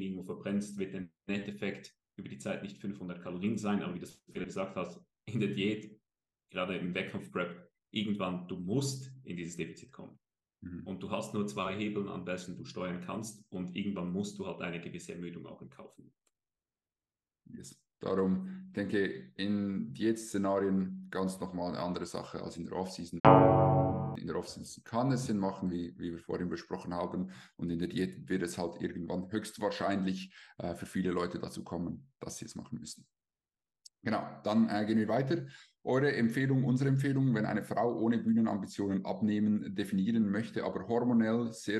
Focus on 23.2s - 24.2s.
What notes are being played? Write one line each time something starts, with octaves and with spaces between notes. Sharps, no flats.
F#2 A2 C#3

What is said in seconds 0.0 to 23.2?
irgendwo verbrennst, wird der Netteffekt über die Zeit nicht 500 Kalorien sein, aber wie du es gesagt hast, in der Diät, gerade im Wettkampf-Prep, irgendwann, du musst in dieses Defizit kommen. Mhm. Und du hast nur zwei Hebeln, an welchen du steuern kannst und irgendwann musst du halt eine gewisse Ermüdung auch in Kauf nehmen. Yes. Darum denke ich, in Diät-Szenarien ganz nochmal eine andere Sache als in der Offseason.